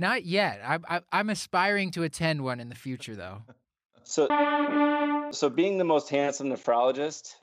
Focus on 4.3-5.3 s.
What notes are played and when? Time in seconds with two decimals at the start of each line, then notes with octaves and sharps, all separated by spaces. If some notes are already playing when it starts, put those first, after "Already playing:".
Already playing: D4
4.73 D4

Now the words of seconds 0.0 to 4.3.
not yet. I, I, I'm aspiring to attend one in the future, though. So,